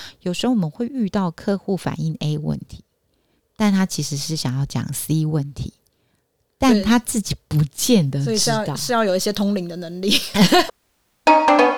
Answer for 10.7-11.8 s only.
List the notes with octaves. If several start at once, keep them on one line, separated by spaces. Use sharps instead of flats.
C#4 D#4
C4 D4
B3 C#4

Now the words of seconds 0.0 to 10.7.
有时候我们会遇到客户反映 A 问题，但他其实是想要讲 C 问题。但他自己不见得知道，所以是要是要有一些通灵的能力